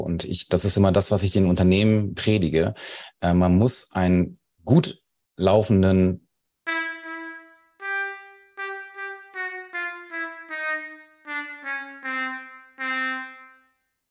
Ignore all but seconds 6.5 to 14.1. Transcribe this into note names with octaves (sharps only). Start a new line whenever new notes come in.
E4
E4
G4
G4
G4
F#4
F4
E4
D#4
D4
C#4
C4
C4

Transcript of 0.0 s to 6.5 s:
Und ich, das ist immer das, was ich den Unternehmen predige. Äh, man muss einen gut laufenden